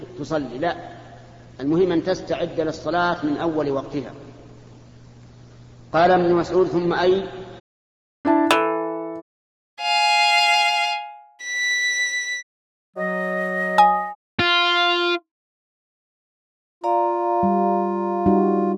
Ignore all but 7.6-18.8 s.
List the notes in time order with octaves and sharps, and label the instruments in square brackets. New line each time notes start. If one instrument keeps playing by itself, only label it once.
[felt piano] D4 E4 A5
[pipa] E3 [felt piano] A4
[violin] F5 G#5
B6
[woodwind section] F#3 D#5
[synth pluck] G#5 D#6
[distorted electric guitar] F4
[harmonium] F4 [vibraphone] D5 F5 A#5
[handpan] G3
G3 D#4 F#4